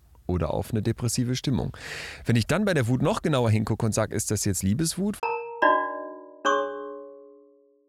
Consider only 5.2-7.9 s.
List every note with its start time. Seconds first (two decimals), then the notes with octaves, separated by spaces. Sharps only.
5.23 A#4 A5 A#5
5.62 D4 D#4 F#4 D5 D#5 B5
6.45 D4 G#4 C#5 C6 C#6 D#6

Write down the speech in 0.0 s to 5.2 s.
oder auf eine depressive Stimmung. Wenn ich dann bei der Wut noch genauer hingucke und sage, ist das jetzt Liebeswut,